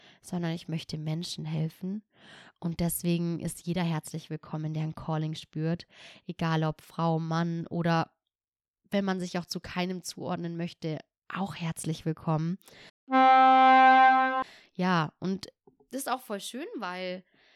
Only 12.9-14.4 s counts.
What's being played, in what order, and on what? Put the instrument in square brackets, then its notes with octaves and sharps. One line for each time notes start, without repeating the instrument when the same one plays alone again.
[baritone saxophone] C4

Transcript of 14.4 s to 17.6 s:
Ja, und das ist auch voll schön, weil